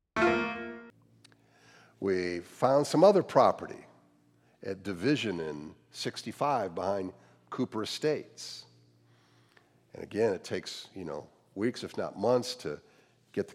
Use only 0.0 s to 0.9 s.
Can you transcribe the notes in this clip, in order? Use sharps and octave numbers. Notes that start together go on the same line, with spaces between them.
A3
F4
A#3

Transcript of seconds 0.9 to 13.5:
We found some other property at Division in 65 behind Cooper Estates. And again, it takes, you know, weeks, if not months, to get the